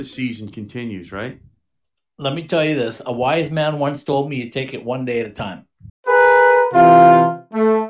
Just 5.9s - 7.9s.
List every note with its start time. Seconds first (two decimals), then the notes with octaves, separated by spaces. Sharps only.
6.06 G#4 A#4 B4
6.73 C3 E3 F4
7.53 A3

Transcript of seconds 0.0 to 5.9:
the season continues, right? Let me tell you this: a wise man once told me you take it one day at a time.